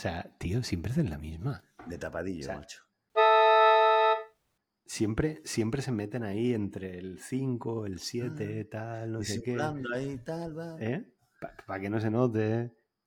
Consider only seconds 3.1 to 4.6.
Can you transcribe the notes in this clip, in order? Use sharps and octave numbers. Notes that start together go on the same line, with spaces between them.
A4 E5 D#6